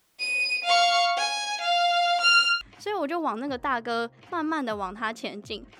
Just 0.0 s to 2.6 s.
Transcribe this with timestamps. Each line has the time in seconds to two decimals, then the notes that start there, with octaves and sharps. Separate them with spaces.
0.20 D#7
0.64 F5 C#6
1.17 G#5
1.61 F5
2.21 F6